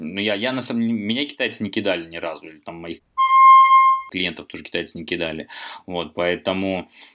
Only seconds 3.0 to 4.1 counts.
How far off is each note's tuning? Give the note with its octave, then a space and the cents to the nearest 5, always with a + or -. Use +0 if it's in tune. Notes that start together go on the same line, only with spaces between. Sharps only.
C6 +25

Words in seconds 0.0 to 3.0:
Ну, я, я на самом деле, меня китайцы не кидали ни разу, или там моих